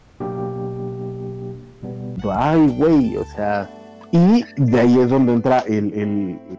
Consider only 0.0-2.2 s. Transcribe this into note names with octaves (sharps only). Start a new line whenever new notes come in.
B2 F#3 A#3 D4 G4
B2 G3 B3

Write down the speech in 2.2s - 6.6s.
ay, güey, o sea, y de ahí es donde entra el,